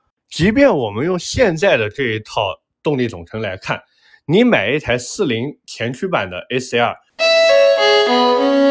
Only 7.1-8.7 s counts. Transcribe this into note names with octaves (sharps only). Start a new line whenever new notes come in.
E5
C#5
G#4
B3
C#4